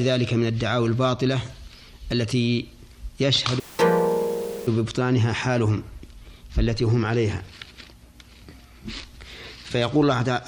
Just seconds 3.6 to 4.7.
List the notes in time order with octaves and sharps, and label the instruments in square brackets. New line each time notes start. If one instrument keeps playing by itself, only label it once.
[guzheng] F3 G3 G#3 A#3 G4 B4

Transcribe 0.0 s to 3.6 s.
ذلك من الدعاوى الباطلة التي يشهد